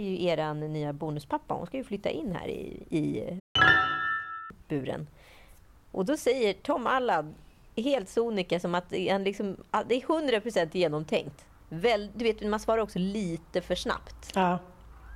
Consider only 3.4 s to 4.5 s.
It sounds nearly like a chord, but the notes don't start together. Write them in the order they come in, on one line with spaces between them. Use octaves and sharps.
F#7 E6 G#6 F6 A6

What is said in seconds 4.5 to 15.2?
buren. Och då säger Tom Allan helt sonika som att han liksom, det är 100% genomtänkt. Väl, du vet, man svarar också lite för snabbt. Ja.